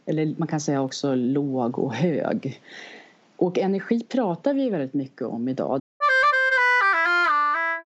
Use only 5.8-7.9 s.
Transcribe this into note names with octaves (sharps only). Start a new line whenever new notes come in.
D5
C5
D5
C5
C5
B4
G4
E4
F4
D4
E4